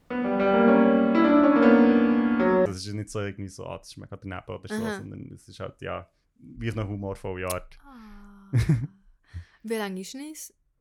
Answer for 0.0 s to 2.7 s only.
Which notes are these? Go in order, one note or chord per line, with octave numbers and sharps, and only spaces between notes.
B3
G3
G3
A#3
C#4
E4
D4
C#4
A#3
B3
F#3